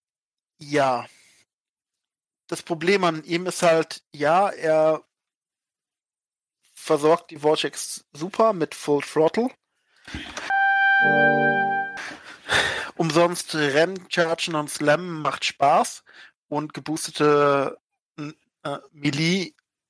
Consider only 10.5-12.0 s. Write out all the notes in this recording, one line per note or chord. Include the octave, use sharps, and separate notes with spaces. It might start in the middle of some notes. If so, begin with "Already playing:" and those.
Already playing: G5
D3 G3 A#3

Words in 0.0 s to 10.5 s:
ja, das Problem an ihm ist halt, ja, er versorgt die Warjacks super mit Full Throttle.